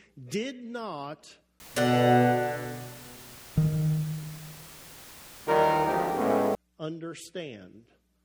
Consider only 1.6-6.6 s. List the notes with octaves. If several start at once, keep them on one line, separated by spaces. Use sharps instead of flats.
B2 D3 F#5
D#3
D#2 D#3 E3 G3 F4 A#4
G#1 D2 F3 D#4 G4
A2 G#3 A3 B3 C#4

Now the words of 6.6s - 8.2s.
understand